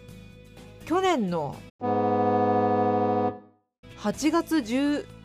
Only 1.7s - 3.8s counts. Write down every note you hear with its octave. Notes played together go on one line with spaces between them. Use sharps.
G#2 B3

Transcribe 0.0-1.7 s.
去年の